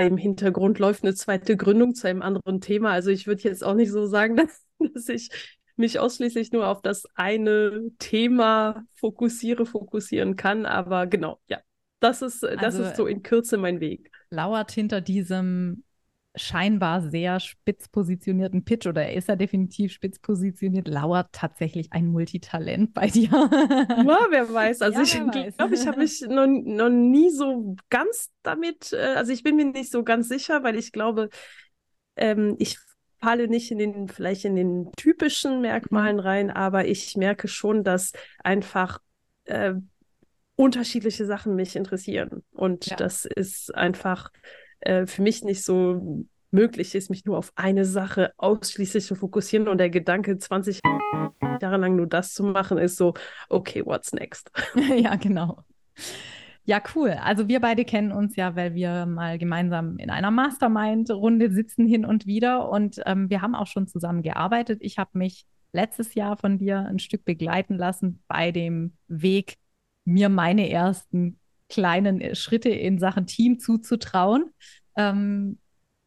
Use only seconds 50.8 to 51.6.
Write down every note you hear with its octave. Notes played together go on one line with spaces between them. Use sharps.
D#3 G#3 C#4 B5
G#4
D#3 G#3 C#4
C#3 B3